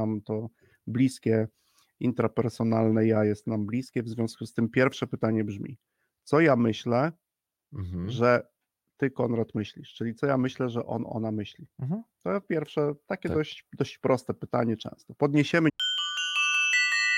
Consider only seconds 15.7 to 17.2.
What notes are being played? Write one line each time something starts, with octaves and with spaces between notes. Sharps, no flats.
F#6 G7
D6 F#7
F#6 F7
D6 E7
D6 E7
F#6 B6
D6 A#6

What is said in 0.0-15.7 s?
nam to bliskie, intrapersonalne ja jest nam bliskie, w związku z tym pierwsze pytanie brzmi, co ja myślę, mhm. że ty, Konrad, myślisz, czyli co ja myślę, że on, ona myśli. Mhm. To pierwsze, takie Tak. dość, dość proste pytanie często. Podniesiemy